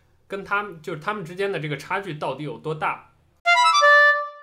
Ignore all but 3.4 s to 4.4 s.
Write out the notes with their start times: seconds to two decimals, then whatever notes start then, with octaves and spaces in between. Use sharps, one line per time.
3.47 F5
3.56 B5
3.64 E6
3.73 D6
3.82 D5